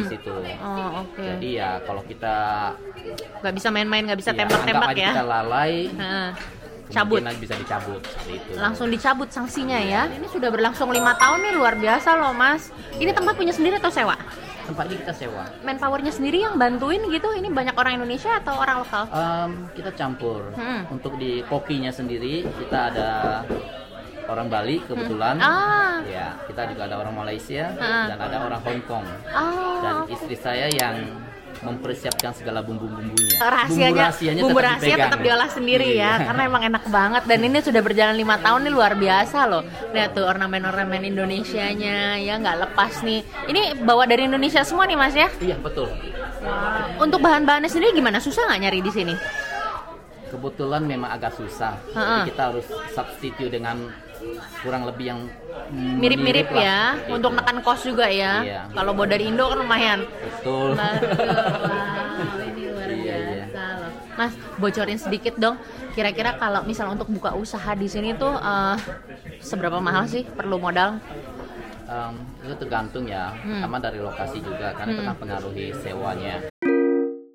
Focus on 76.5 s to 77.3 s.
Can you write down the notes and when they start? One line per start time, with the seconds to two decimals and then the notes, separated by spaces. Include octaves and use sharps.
76.62 F4
76.65 C#4
76.68 A#4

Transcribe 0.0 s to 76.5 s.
di situ oh, okay. jadi ya kalau kita nggak bisa main-main nggak bisa ya, tembak-tembak ya kita lalai cabut bisa dicabut itu. langsung dicabut sanksinya ya ini sudah berlangsung lima tahun nih luar biasa loh mas ini tempat punya sendiri atau sewa tempat ini kita sewa manpowernya sendiri yang bantuin gitu ini banyak orang Indonesia atau orang lokal um, kita campur hmm. untuk di kopinya sendiri kita ada orang Bali kebetulan hmm. ah. ya kita juga ada orang Malaysia hmm. dan ada orang Hong Kong oh. dan istri saya yang mempersiapkan segala bumbu-bumbunya. Rahasianya, bumbu rahasianya bumbu tetap rahasia tetap diolah sendiri ya, iya. karena emang enak banget dan ini sudah berjalan lima tahun nih luar biasa loh. Lihat tuh ornamen-ornamen Indonesianya ya nggak lepas nih. Ini bawa dari Indonesia semua nih mas ya? Iya betul. Wow. Untuk bahan-bahannya sendiri gimana? Susah nggak nyari di sini? Kebetulan memang agak susah. Uh -uh. Jadi kita harus substitute dengan kurang lebih yang mirip-mirip mirip ya gitu. untuk nekan kos juga ya iya. kalau bawa dari Indo kan lumayan betul wow, ini luar iya, iya. biasa iya. loh Mas bocorin sedikit dong kira-kira kalau misal untuk buka usaha di sini tuh uh, seberapa mahal sih perlu modal um, itu tergantung ya hmm. sama dari lokasi juga karena hmm. itu kan pengaruhi sewanya